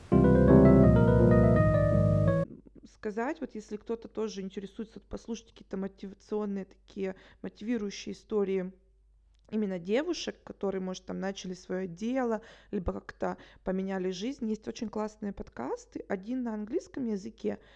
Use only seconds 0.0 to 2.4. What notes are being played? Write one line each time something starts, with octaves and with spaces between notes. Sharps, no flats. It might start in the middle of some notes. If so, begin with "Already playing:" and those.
C#2 C3 E3 G3 F4
B4
C5
C#2 C3 E3 G3 C#5
E5
C2 A#2 F3 D#5
A#4
B4
C2 A#2 F3
D#5
E5
A#1 G#2 D#3 D#5
D5
A#1 G#2 D#3
E3 C#5